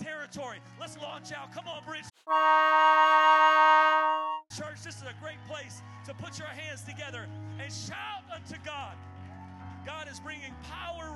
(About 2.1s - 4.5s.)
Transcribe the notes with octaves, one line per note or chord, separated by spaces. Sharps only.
D#4 A#5 C#6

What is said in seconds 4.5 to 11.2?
Church. This is a great place to put your hands together and shout unto God. God is bringing power